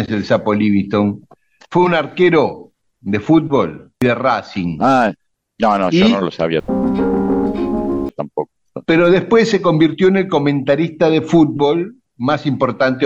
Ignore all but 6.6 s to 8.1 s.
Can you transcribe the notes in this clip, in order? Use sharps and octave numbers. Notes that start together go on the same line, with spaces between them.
G3 C4
G3
C#4 G4 A#4
G3
C#4 G4 A#4
G#3
C#4 F4
G#3
C#4 F4